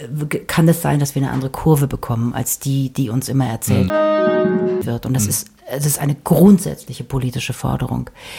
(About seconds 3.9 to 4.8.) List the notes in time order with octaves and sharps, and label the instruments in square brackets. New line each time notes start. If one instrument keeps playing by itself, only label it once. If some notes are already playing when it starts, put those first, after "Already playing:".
Already playing: [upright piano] G#3 [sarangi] D#4
[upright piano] F#3
G#3
F#3
G#3
G#3
F#3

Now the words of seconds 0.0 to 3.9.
kann es sein, dass wir eine andere Kurve bekommen, als die, die uns immer erzählt